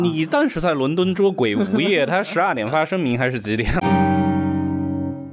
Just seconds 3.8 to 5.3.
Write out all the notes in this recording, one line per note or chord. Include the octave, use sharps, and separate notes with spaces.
F#2 C#3 G3 D#4 G5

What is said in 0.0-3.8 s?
你当时在伦敦捉鬼无夜，他十二点发声明还是几点？